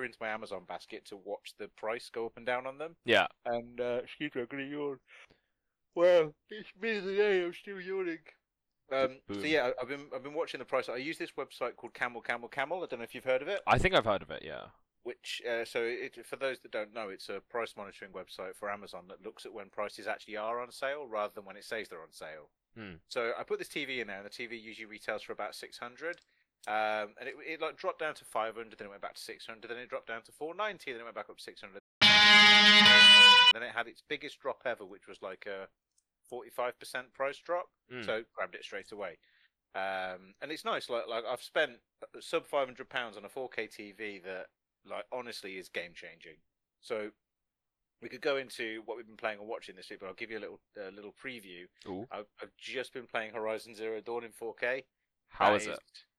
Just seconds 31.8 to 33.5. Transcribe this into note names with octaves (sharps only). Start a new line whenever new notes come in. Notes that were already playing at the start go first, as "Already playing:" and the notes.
G#3
B4